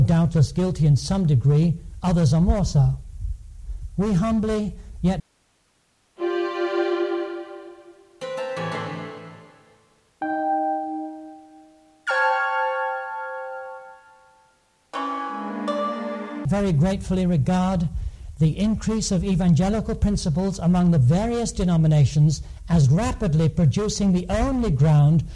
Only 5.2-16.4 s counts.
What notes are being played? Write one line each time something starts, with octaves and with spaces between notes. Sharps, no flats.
F4 G4 D5
C4 B4
C5 E5 A5 A#5
E2 A2 G4 G#5
A2 D3 E4 B4 E5 C6
D#4 G5
C5 G5 A5 C#6 F6 G#6
E3 C#4 E4 G#5
G#3 A#3 D4
D5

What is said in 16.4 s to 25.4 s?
very gratefully regard the increase of evangelical principles among the various denominations as rapidly producing the only ground